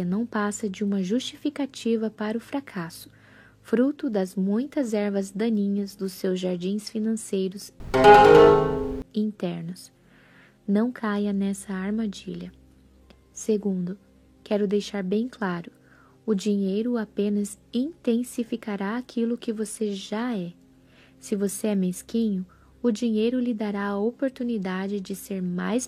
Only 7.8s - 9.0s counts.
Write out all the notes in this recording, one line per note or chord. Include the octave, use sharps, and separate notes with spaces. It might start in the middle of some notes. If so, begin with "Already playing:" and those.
C3
G#3
C4
D#3
A3